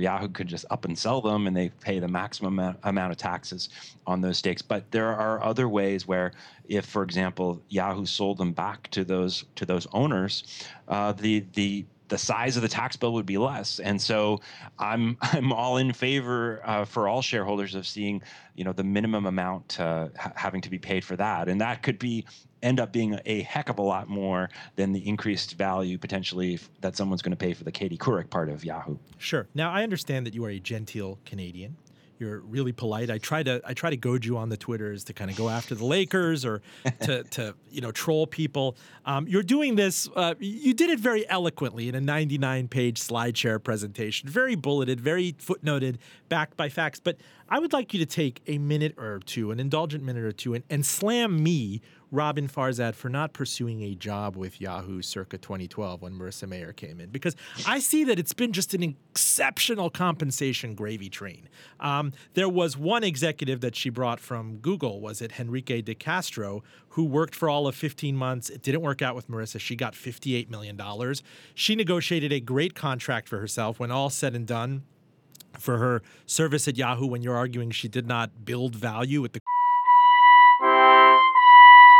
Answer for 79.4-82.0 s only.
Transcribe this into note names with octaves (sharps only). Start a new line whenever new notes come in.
B5
B5
C4 E4 G4 C6
B5